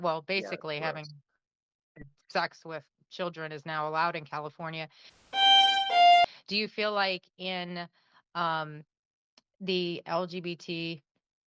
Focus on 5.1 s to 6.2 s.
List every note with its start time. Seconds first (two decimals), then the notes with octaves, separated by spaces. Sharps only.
5.35 G5
5.91 F5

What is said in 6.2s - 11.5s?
Do you feel like in um, the LGBT